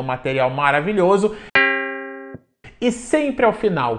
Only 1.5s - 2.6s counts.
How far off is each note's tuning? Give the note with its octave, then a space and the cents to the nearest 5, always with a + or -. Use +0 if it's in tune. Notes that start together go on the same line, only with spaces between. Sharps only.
C#4 -45 G4 +25